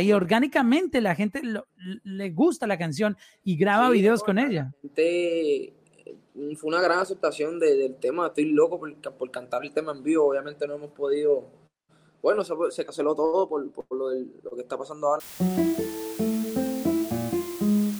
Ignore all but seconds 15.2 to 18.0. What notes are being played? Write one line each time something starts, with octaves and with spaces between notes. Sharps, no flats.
F#3
E4
A4
A3
C4
E4
A#2
F4
G#3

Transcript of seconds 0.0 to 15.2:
y orgánicamente la gente le gusta la canción y graba videos con ella. Eh, fue una gran aceptación del tema. Estoy loco por, por, cantar el tema en vivo. Obviamente no hemos podido. Bueno, se, se canceló todo por, lo, lo, que está pasando ahora